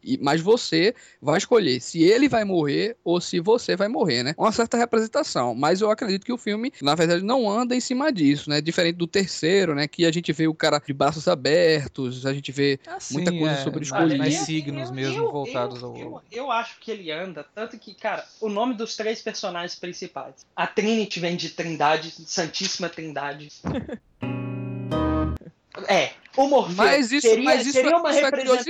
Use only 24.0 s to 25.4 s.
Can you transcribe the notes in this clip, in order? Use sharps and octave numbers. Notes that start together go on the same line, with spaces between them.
B2 G3 C#4
D#2 D#3 B4 D#5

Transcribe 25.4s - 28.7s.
É, o Morpheus Mas isso, seria, mas isso, seria uma isso é representação.